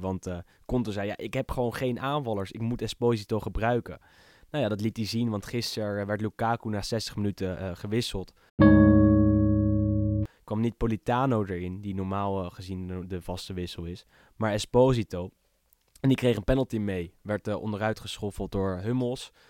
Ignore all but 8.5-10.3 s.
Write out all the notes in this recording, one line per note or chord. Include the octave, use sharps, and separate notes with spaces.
D2 G#2 C#5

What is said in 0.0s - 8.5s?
Want Conte zei, ja, ik heb gewoon geen aanvallers. Ik moet Esposito gebruiken. Nou ja, dat liet hij zien. Want gisteren werd Lukaku na 60 minuten gewisseld.